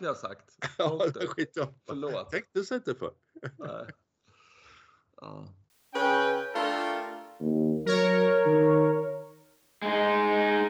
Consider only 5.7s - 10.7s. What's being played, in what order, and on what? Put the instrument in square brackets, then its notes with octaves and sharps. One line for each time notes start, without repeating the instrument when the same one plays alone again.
[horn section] C#3 C#4 B4 G5
A3 D4 F4 G4 A4 A#4
[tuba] D#2
[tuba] F#3 [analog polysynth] A#4 C#5
[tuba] D#3
[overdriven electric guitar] G#3 D#4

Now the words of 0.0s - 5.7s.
vi har sagt. ja, skit Förlåt. Tänkte sig inte för. ja.